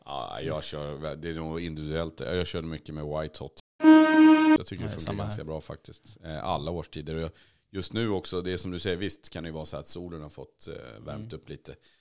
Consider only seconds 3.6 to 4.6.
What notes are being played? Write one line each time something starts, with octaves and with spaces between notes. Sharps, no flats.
D#4
D#4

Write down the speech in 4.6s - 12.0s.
Jag tycker Ja, det funkar här. ganska bra faktiskt. Eh, Alla årstider. Och Just nu också, det är som du säger, visst kan det ju vara så att solen har fått eh, värmt upp lite.